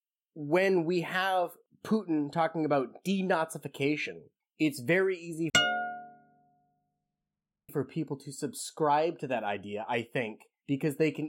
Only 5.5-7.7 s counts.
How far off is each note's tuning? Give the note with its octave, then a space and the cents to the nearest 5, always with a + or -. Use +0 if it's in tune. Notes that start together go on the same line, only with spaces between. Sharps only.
F5 +45